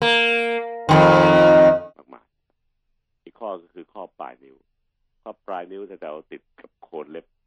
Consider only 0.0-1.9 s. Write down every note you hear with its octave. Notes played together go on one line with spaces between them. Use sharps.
A#3
F2 A2 D#3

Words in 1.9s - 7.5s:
มากๆอีกข้อก็คือข้อปลายนิ้วข้อปลายนิ้วแต่เราติดกับโคนเล็บ